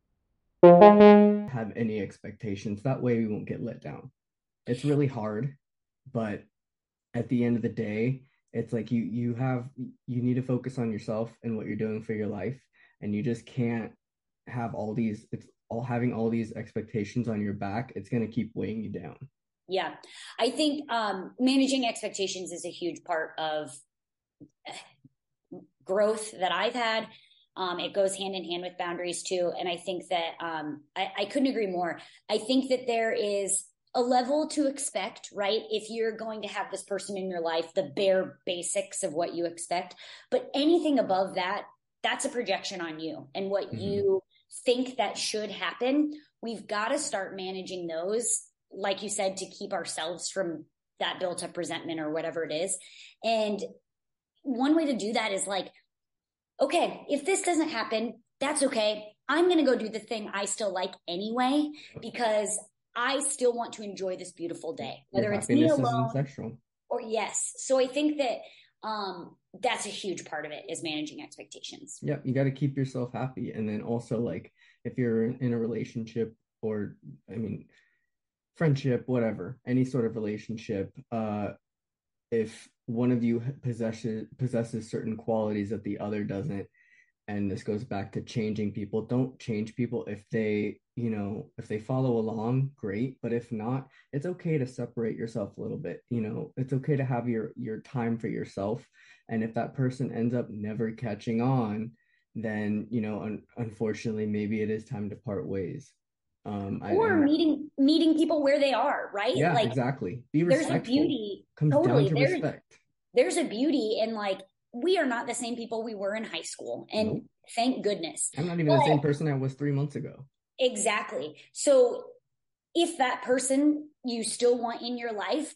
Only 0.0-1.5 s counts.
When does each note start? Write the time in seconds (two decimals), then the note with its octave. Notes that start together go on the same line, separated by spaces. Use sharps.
0.63 F3
0.81 G#3
1.00 G#3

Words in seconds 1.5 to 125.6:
have any expectations. That way we won't get let down. It's really hard, but at the end of the day, it's like you you have you need to focus on yourself and what you're doing for your life and you just can't have all these it's all having all these expectations on your back it's going to keep weighing you down Yeah. I think um, managing expectations is a huge part of growth that I've had. Um, it goes hand in hand with boundaries too. And I think that um, I, I couldn't agree more. I think that there is a level to expect, right? If you're going to have this person in your life, the bare basics of what you expect. But anything above that, that's a projection on you and what Mhm. you think that should happen. We've got to start managing those, like you said, to keep ourselves from that built up resentment or whatever it is. And one way to do that is like, okay, if this doesn't happen, that's okay. I'm going to go do the thing I still like anyway, because I still want to enjoy this beautiful day, your whether it's me alone sexual or yes. So I think that um, that's a huge part of it is managing expectations. yeah you got to keep yourself happy and then also like if you're in a relationship or i mean friendship, whatever, any sort of relationship, uh, if one of you possesses possesses certain qualities that the other doesn't, and this goes back to changing people, don't change people. If they, you know, if they follow along, great, but if not, it's okay to separate yourself a little bit. You know, it's okay to have your your time for yourself, and if that person ends up never catching on, then, you know, un unfortunately, maybe it is time to part ways. Um, I, or meeting meeting people where they are, right? yeah, Like exactly. Be there's a beauty Comes down totally. to There's respect. there's a beauty in like we are not the same people we were in high school, and Nope. thank goodness. I'm not even the same person I was three months ago. exactly. So if that person you still want in your life,